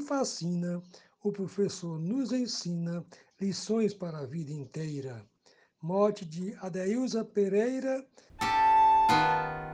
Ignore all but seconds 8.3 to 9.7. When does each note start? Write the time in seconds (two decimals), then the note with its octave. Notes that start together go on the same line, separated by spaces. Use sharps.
8.41 C#4 G4 A4 A5
9.09 D#3 B3 F4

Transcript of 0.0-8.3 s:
fascina, o professor nos ensina lições para a vida inteira. Morte de Adeilza Pereira,